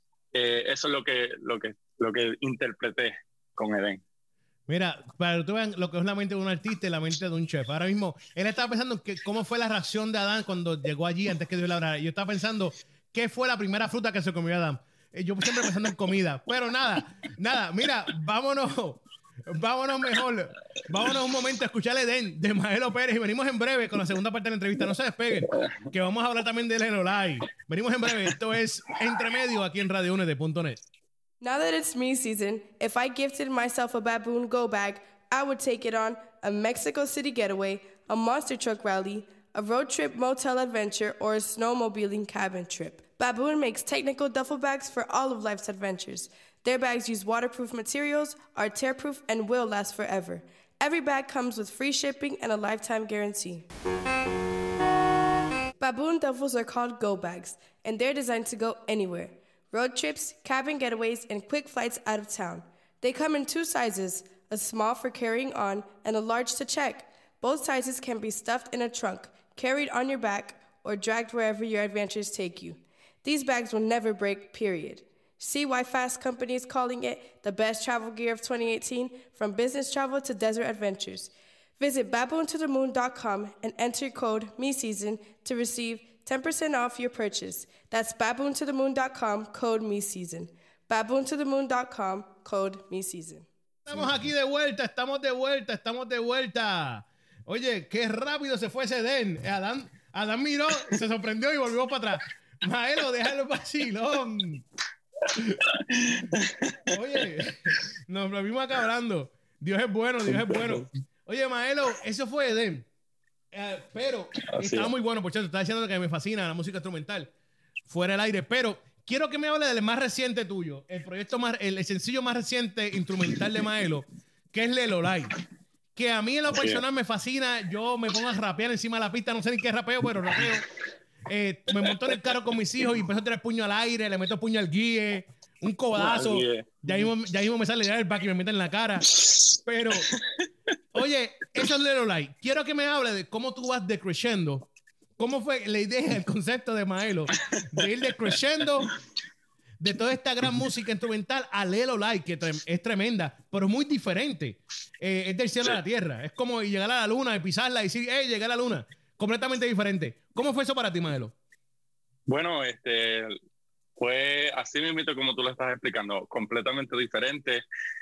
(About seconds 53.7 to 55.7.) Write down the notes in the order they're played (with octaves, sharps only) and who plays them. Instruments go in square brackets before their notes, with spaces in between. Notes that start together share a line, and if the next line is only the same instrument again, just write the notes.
[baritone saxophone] F#2
C4
F#2
[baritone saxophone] D#3 [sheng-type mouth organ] F#4
[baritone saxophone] C4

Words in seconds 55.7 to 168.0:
Baboon duffels are called Go Bags, and they're designed to go anywhere road trips, cabin getaways, and quick flights out of town. They come in two sizes a small for carrying on and a large to check. Both sizes can be stuffed in a trunk, carried on your back, or dragged wherever your adventures take you. These bags will never break, period. See why Fast Company is calling it the best travel gear of 2018 from business travel to desert adventures. Visit baboontothemoon.com and enter code MeSeason to receive 10% off your purchase. That's baboontothemoon.com, code MeSeason. Baboontothemoon.com, code MeSeason. Estamos aquí de vuelta, estamos de vuelta, estamos de vuelta. Oye, qué rápido se fue ese Den. Adán, Adán miró, se sorprendió y volvió para atrás. Maelo, déjalo vacilón. Oye, nos volvimos acá hablando. Dios es bueno, Dios es bueno. Oye, Maelo, eso fue Eden. Eh, pero estaba muy bueno, por cierto. Estaba diciendo que me fascina la música instrumental. Fuera del aire. Pero quiero que me hable del más reciente tuyo. El proyecto más, el, sencillo más reciente instrumental de Maelo, que es Lelo Live. Que a mí en lo personal me fascina. Yo me pongo a rapear encima de la pista. No sé ni qué rapeo, pero rapeo. Eh, me monto en el carro con mis hijos y empiezo a tirar puño al aire, le meto puño al guía, un codazo. Ya mismo, ya mismo me sale el back y me meten en la cara. Pero, oye, eso es Little Light. Quiero que me hable de cómo tú vas decreciendo. ¿Cómo fue la idea, el concepto de Maelo? De ir decreciendo de toda esta gran música instrumental a Lelo Light, que es tremenda, pero muy diferente. Eh, es del cielo a la tierra. Es como llegar a la luna, y pisarla y decir, hey, llegué a la luna completamente diferente. ¿Cómo fue eso para ti, Maelo? Bueno, este fue así mismo como tú lo estás explicando, completamente diferente.